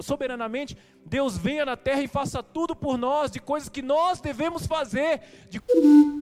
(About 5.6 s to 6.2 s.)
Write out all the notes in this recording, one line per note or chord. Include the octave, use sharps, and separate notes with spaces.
B4
E4
D4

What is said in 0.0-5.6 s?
soberanamente Deus venha na terra e faça tudo por nós, de coisas que nós devemos fazer, de